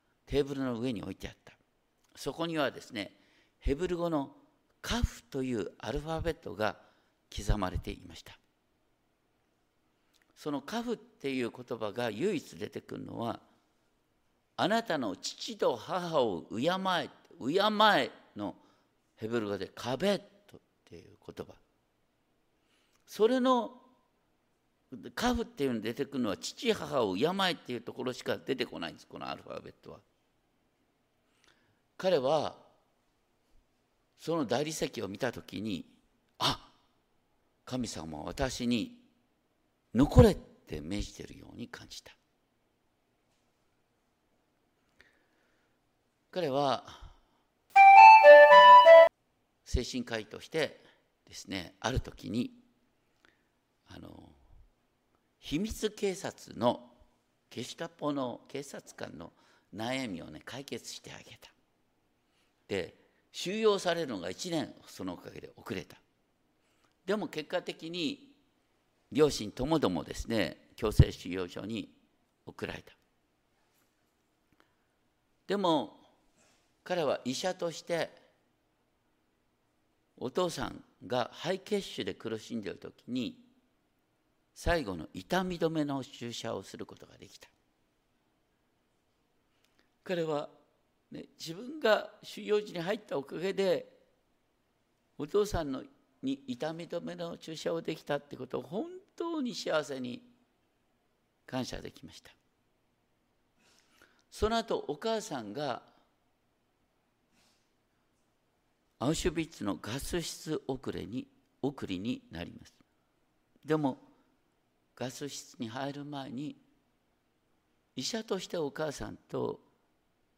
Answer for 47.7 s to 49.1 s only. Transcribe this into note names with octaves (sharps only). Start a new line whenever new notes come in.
G5
A5
D5
B5
E5